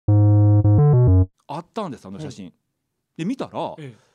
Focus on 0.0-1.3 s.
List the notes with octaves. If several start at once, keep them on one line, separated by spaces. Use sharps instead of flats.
G#2
G#2
D3
B2
F#2